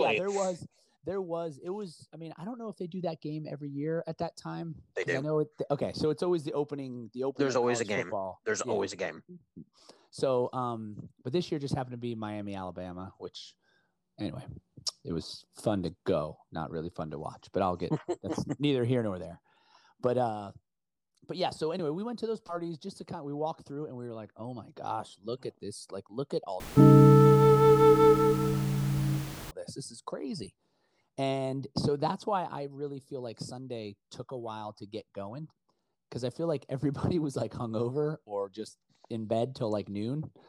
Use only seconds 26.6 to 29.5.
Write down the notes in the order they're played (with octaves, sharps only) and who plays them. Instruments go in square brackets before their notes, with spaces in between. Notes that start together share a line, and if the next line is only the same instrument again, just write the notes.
[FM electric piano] C#3 G3 D#4 [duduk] A4